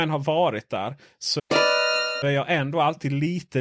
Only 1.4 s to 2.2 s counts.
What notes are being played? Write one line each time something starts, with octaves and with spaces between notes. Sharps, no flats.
B4 D5 D#5 F6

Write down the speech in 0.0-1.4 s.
än har varit där så